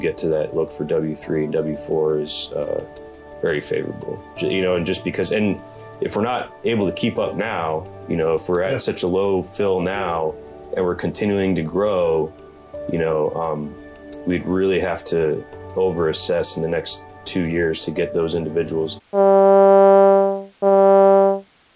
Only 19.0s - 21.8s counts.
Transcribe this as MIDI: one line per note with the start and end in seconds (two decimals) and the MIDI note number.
19.15 20.45 55
20.63 21.34 55